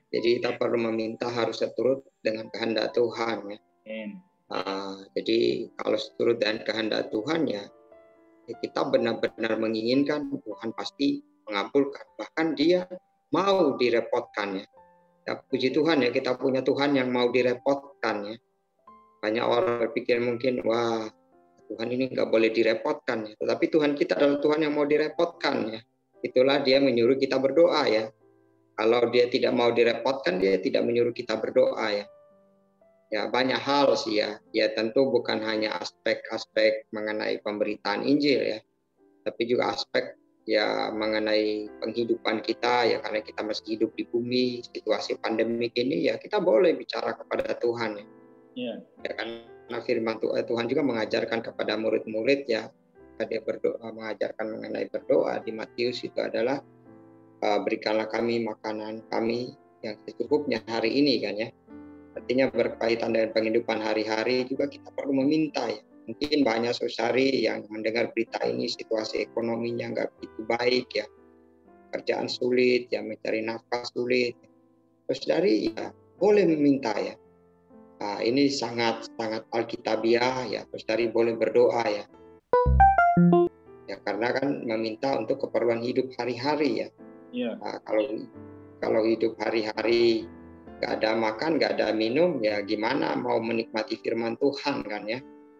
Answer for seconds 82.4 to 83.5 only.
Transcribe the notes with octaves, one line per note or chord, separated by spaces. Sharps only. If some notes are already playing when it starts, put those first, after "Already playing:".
B4
C2
G5
F5
F3
F4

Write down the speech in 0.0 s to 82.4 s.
Jadi kita perlu meminta harus seturut dengan kehendak Tuhan ya. Uh, jadi kalau seturut dengan kehendak Tuhan ya Ya, kita benar-benar menginginkan Tuhan pasti mengabulkan bahkan dia mau direpotkan ya. puji Tuhan ya kita punya Tuhan yang mau direpotkan ya. Banyak orang berpikir mungkin wah Tuhan ini nggak boleh direpotkan ya. Tetapi Tuhan kita adalah Tuhan yang mau direpotkan ya. Itulah dia menyuruh kita berdoa ya. Kalau dia tidak mau direpotkan dia tidak menyuruh kita berdoa ya ya banyak hal sih ya. Ya tentu bukan hanya aspek-aspek mengenai pemberitaan Injil ya tapi juga aspek ya mengenai penghidupan kita ya karena kita masih hidup di bumi situasi pandemik ini ya kita boleh bicara kepada Tuhan ya. Yeah. ya karena firman eh, Tuhan juga mengajarkan kepada murid-murid ya dia berdoa mengajarkan mengenai berdoa. Di Matius itu adalah uh, berikanlah kami makanan kami yang secukupnya hari ini kan ya artinya berkaitan dengan penghidupan hari-hari juga kita perlu meminta ya. Mungkin banyak saudari yang mendengar berita ini situasi ekonominya nggak begitu baik ya, kerjaan sulit ya, mencari nafkah sulit. Saudari ya boleh meminta ya. Nah, ini sangat sangat alkitabiah ya, saudari boleh berdoa ya.